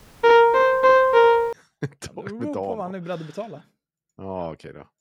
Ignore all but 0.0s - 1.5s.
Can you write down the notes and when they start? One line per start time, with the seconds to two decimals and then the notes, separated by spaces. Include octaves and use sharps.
0.24 A#4
0.54 C5
0.84 C5
1.14 A#4